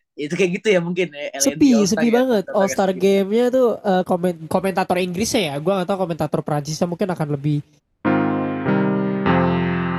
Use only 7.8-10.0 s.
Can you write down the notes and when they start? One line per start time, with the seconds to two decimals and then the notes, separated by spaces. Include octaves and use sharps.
8.05 G#2 D#3 G#3 C4 F4
8.66 C3 D#3 G3
9.26 F2 C3 F3 C4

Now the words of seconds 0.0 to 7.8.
Itu kayak gitu ya mungkin ya. LNB sepi All-Star sepi ya. banget All Star. Game-nya tuh eh, komen komentator Inggrisnya ya gue gak tahu komentator Prancisnya mungkin akan lebih